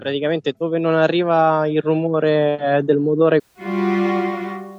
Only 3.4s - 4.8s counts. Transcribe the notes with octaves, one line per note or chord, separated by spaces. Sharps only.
G3 F4 F#4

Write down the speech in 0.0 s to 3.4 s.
Praticamente dove non arriva il rumore del motore